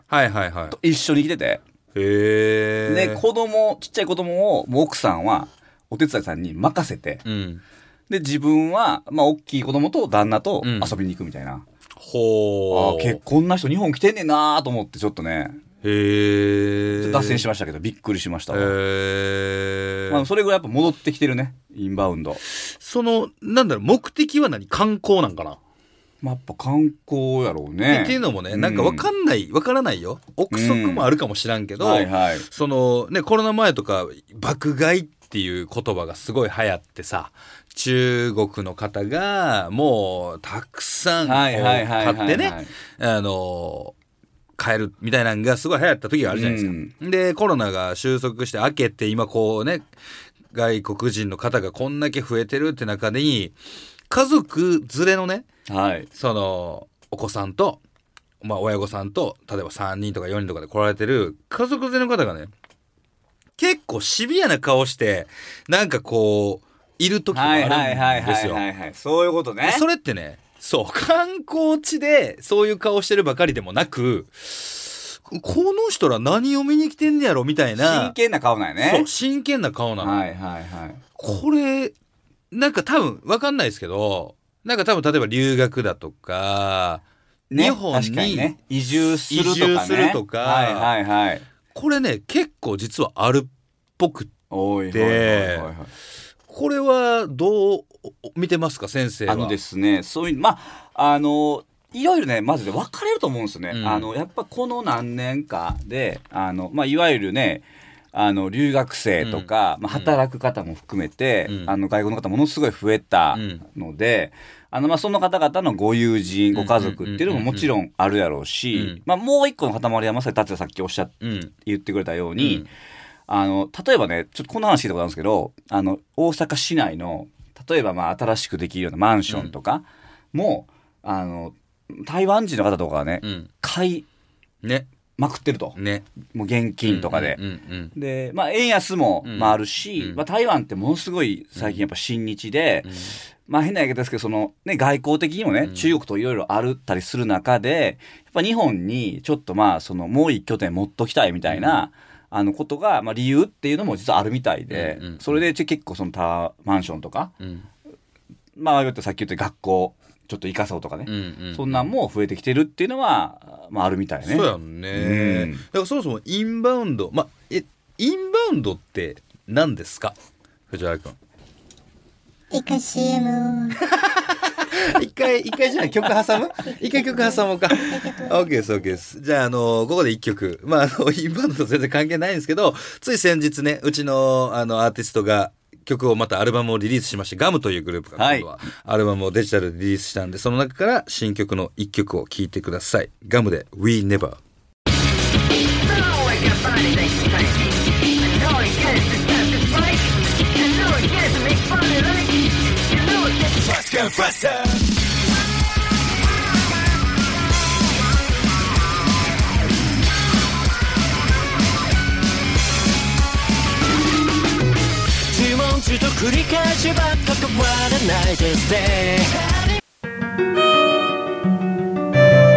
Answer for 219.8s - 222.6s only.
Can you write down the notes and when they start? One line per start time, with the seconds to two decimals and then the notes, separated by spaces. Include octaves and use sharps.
220.03 A#3
220.21 A#3
220.38 F#4
220.56 F#4 D#5
220.73 D4
220.91 F#4
221.09 D4
221.26 F#4
221.43 F#3
221.61 F#4
221.78 F#3
221.96 D4
222.14 C3 D5
222.31 C3